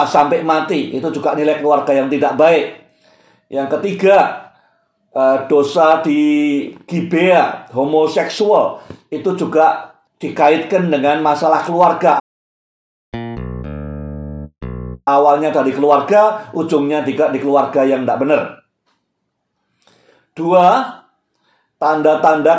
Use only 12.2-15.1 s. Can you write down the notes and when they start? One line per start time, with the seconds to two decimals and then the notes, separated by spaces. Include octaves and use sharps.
13.14 A#2
13.37 B1
13.64 D2
14.62 B1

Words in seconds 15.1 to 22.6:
Awalnya dari keluarga, ujungnya juga di keluarga yang tidak benar. Dua, tanda-tanda